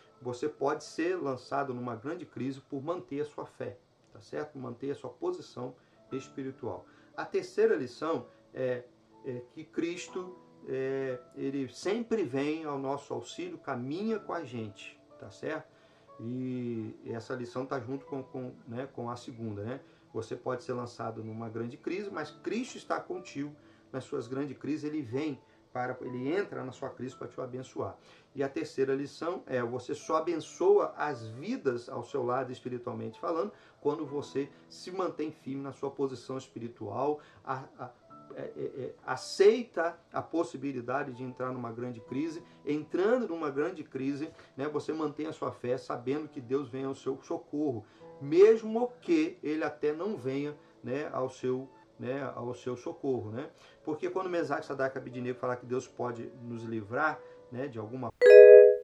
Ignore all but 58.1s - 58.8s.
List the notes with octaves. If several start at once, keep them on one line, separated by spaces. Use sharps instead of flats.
G#4 B4 D#5